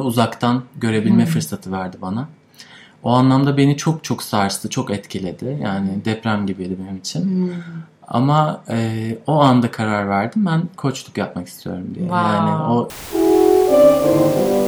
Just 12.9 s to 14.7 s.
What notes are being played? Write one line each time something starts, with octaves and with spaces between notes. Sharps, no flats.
E4 F#4 G#4
D#3 C4 C#4 D5
D#2 G#2 D3 D#3 E4 C5
G3 B3 F4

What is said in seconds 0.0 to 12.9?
uzaktan görebilme fırsatı verdi bana. O anlamda beni çok çok sarstı, çok etkiledi. Yani deprem gibiydi benim için. Hmm. Ama e, o anda karar verdim. Ben koçluk yapmak istiyorum diye. Wow. Yani o